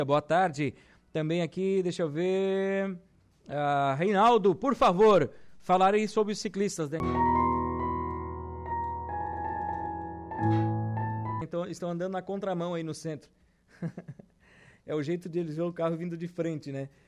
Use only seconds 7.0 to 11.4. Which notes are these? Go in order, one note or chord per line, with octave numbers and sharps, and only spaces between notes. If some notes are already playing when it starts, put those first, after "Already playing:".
Already playing: E2 B2 C#6
A#5
B5
C6
B5
A#5
G#5
A5
G#5
A5
G#5
A5
G#5
A5
A2 E3 G#5
A5
B5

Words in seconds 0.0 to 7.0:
Boa tarde. Também aqui, deixa eu ver. Uh, Reinaldo, por favor, falar aí sobre os ciclistas, né?